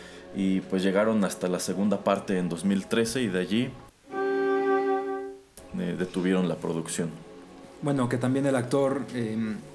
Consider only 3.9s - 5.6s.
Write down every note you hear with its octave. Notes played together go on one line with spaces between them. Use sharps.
C#4 G4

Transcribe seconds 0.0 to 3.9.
Y pues llegaron hasta la segunda parte en 2013 y de allí